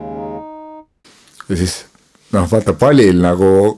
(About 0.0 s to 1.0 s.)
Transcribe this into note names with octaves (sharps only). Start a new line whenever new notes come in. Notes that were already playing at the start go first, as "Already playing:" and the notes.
Already playing: D#2 C#3 G#3
C#4
D#4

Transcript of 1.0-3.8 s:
ja siis noh, vaata palil nagu